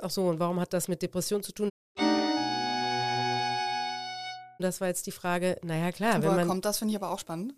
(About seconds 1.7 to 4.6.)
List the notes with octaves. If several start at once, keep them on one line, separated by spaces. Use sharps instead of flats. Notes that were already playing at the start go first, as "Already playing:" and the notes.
A3 D4 D#4 G4 F#5
B2 G#5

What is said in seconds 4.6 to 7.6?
Das war jetzt die Frage. Naja, klar. Woher man, kommt das, finde ich aber auch spannend.